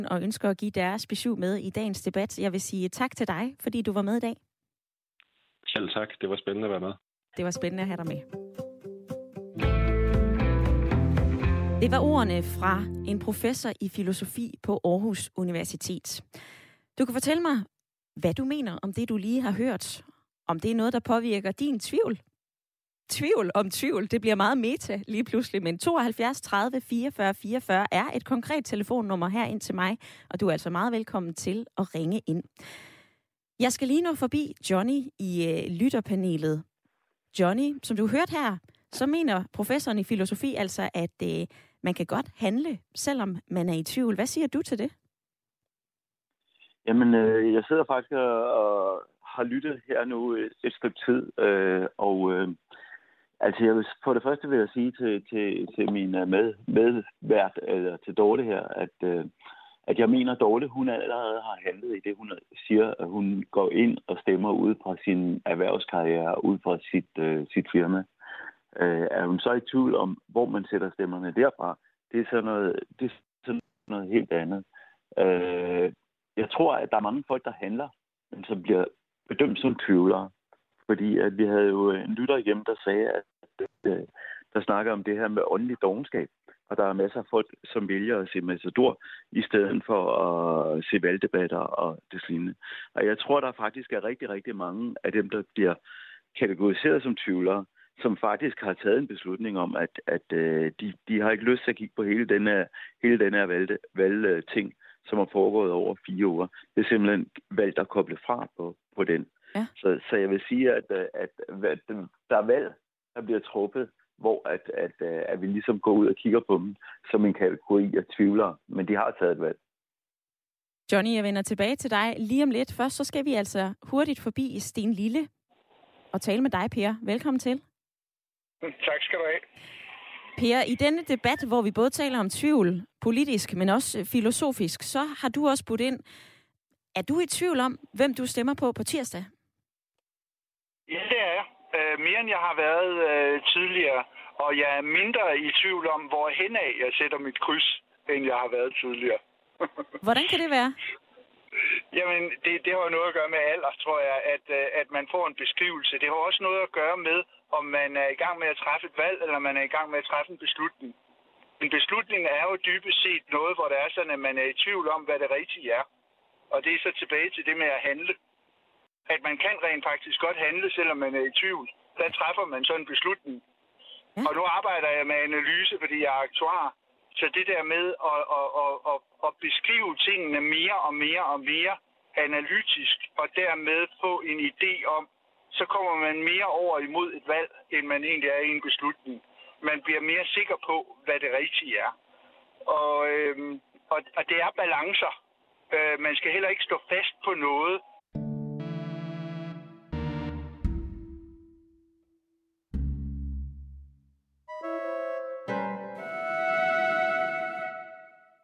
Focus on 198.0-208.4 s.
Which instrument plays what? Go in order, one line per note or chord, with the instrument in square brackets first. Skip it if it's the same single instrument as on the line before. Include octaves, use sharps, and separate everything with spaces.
[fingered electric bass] D3 A3
[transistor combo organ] E3
[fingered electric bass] D#2 [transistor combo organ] D3 A#3
[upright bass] E4
C#2
[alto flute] D#5 [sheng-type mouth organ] B5
[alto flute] E4 [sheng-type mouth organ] C#5 E5
[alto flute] C5
[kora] G3 B4 C5 [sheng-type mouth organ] C#4 [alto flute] A#5
[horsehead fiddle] E5 F#5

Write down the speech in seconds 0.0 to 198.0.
og ønsker at give deres besøg med i dagens debat. Jeg vil sige tak til dig, fordi du var med i dag. Selv tak. Det var spændende at være med. Det var spændende at have dig med. Det var ordene fra en professor i filosofi på Aarhus Universitet. Du kan fortælle mig, hvad du mener om det, du lige har hørt. Om det er noget, der påvirker din tvivl tvivl om tvivl. Det bliver meget meta lige pludselig, men 72 30 44 44 er et konkret telefonnummer her ind til mig, og du er altså meget velkommen til at ringe ind. Jeg skal lige nå forbi Johnny i øh, lytterpanelet. Johnny, som du hørte her, så mener professoren i filosofi altså, at øh, man kan godt handle, selvom man er i tvivl. Hvad siger du til det? Jamen, øh, jeg sidder faktisk og, har lyttet her nu et, et stykke tid, øh, og øh, Altså, jeg vil, for det første vil jeg sige til, til, til min øh, med, medvært, eller til Dorte her, at, øh, at jeg mener, at Dorte, hun allerede har handlet i det, hun siger, at hun går ind og stemmer ud fra sin erhvervskarriere, ud fra sit, øh, sit firma. Øh, er hun så i tvivl om, hvor man sætter stemmerne derfra? Det er sådan noget, det er sådan noget helt andet. Øh, jeg tror, at der er mange folk, der handler, men som bliver bedømt som tvivlere. Fordi at vi havde jo en lytter hjem, der sagde, at øh, der snakker om det her med åndelig dogenskab. Og der er masser af folk, som vælger at se Matador, i stedet for at se valgdebatter og det lignende. Og jeg tror, der faktisk er rigtig, rigtig mange af dem, der bliver kategoriseret som tvivlere, som faktisk har taget en beslutning om, at, at øh, de, de har ikke lyst til at kigge på hele den her, hele den her valg, valgting, som har foregået over fire uger. Det er simpelthen valgt at koble fra på, på den. Ja. Så, så jeg vil sige, at, at, at, at der er valg, der bliver truffet, hvor at, at, øh, at vi ligesom går ud og kigger på dem som en kategori af tvivlere, men de har taget et valg. Johnny, jeg vender tilbage til dig lige om lidt. Først så skal vi altså hurtigt forbi Sten Lille og tale med dig, Per. Velkommen til. Tak skal du have. Per, i denne debat, hvor vi både taler om tvivl, politisk, men også filosofisk, så har du også budt ind. Er du i tvivl om, hvem du stemmer på på tirsdag? Ja, det er jeg øh, mere end jeg har været øh, tidligere, og jeg er mindre i tvivl om, hvor hen af jeg sætter mit kryds, end jeg har været tidligere. Hvordan kan det være? Jamen, det, det har noget at gøre med alder, tror jeg, at, øh, at man får en beskrivelse. Det har også noget at gøre med, om man er i gang med at træffe et valg, eller man er i gang med at træffe en beslutning. En beslutning er jo dybest set noget, hvor det er sådan, at man er i tvivl om, hvad det rigtige er. Og det er så tilbage til det med at handle at man kan rent faktisk godt handle, selvom man er i tvivl. Der træffer man sådan en beslutning. Ja. Og nu arbejder jeg med analyse, fordi jeg er aktuar. Så det der med at, at, at, at, at beskrive tingene mere og mere og mere analytisk, og dermed få en idé om, så kommer man mere over imod et valg, end man egentlig er i en beslutning. Man bliver mere sikker på, hvad det rigtige er. Og, øhm, og, og det er balancer. Øh, man skal heller ikke stå fast på noget,